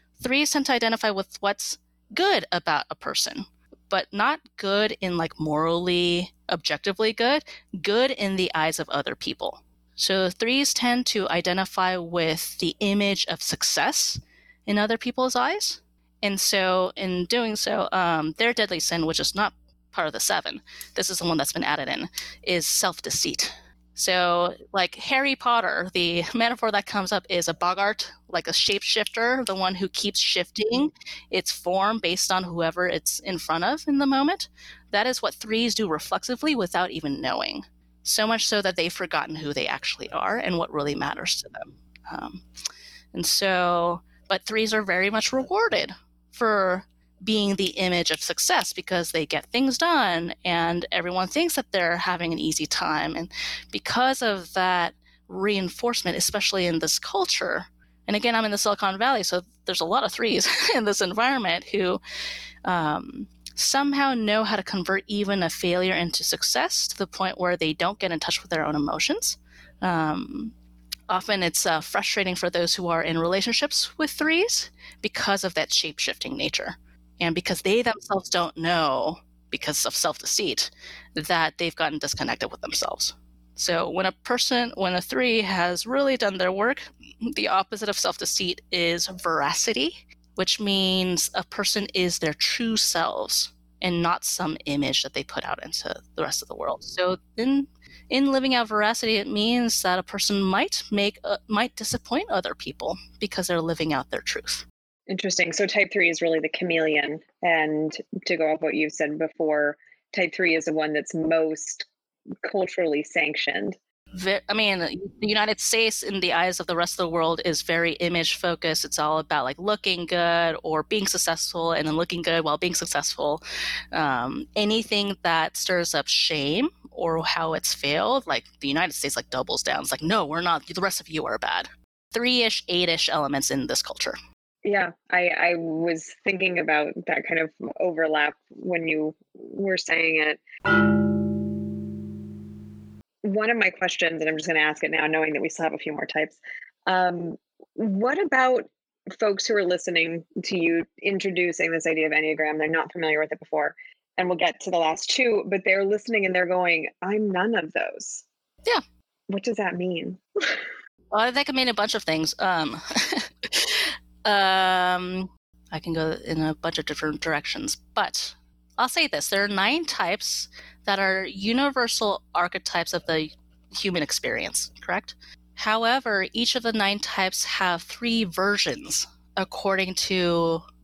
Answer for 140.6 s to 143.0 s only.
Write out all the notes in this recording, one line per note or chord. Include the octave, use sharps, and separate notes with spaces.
G2 D3 G#3 E4 F4